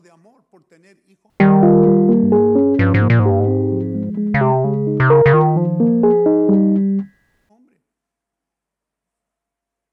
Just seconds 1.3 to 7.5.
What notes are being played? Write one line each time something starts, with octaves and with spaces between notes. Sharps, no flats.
D#3 G3
F4
G3
A#3
G2
G#2 G#4
G2 C#4
G2 F3
G#2
A#3
A#2
G#2
G2 G4
G#2
C4
F3
G#3
G#3
C#3
C3 G4
C#3 G#3
D#4
C3
C#3 A#4
C#3
D#3 F4
D#3 F3
A#3
G#4
D#4
G3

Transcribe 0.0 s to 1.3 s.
de amor por tener hijos